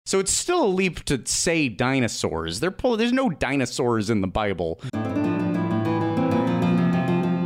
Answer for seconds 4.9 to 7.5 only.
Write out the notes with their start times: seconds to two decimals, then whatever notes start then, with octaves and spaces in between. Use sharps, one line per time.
4.93 A2 D4
5.05 A2 C4
5.15 D4
5.24 F3
5.39 F3
5.54 A2 E4
5.71 A2
5.85 E3
6.01 E3
6.17 A#2 C4
6.31 A#2
6.47 F3
6.62 F3
6.78 C3
6.93 C3
7.08 F3
7.23 F3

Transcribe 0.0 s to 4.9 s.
So it's still a leap to say dinosaurs. They're pull- there's no dinosaurs in the Bible.